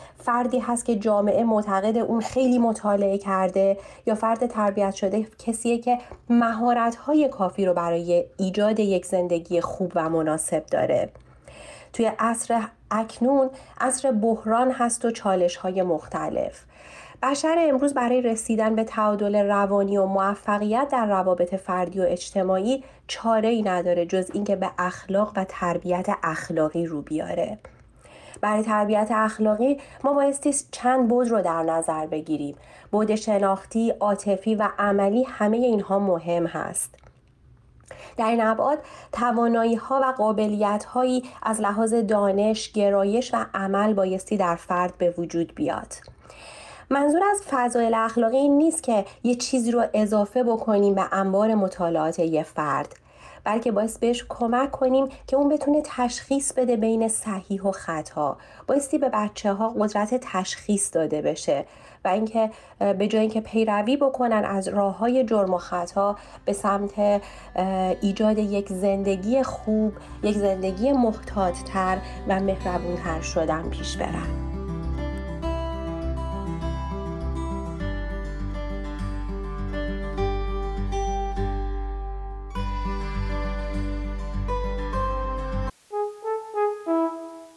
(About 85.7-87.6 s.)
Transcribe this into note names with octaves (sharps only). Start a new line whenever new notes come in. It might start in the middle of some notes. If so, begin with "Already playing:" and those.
G#4
A4
G#4
E4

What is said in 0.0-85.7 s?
فردی هست که جامعه معتقد اون خیلی مطالعه کرده یا فرد تربیت شده کسیه که مهارت‌های کافی رو برای ایجاد یک زندگی خوب و مناسب داره؟ توی عصر اکنون عصر بحران هست و چالش های مختلف بشر امروز برای رسیدن به تعادل روانی و موفقیت در روابط فردی و اجتماعی چاره ای نداره جز اینکه به اخلاق و تربیت اخلاقی رو بیاره. برای تربیت اخلاقی ما بایستی چند بود رو در نظر بگیریم. بود شناختی، عاطفی و عملی همه اینها مهم هست. در این ابعاد توانایی ها و قابلیت هایی از لحاظ دانش، گرایش و عمل بایستی در فرد به وجود بیاد. منظور از فضایل اخلاقی این نیست که یه چیزی رو اضافه بکنیم به انبار مطالعات یه فرد بلکه باعث بهش کمک کنیم که اون بتونه تشخیص بده بین صحیح و خطا. بایستی به بچه ها قدرت تشخیص داده بشه و اینکه به جای اینکه پیروی بکنن از راه های جرم و خطا به سمت ایجاد یک زندگی خوب یک زندگی محتاط تر و مهربون تر شدن پیش برن.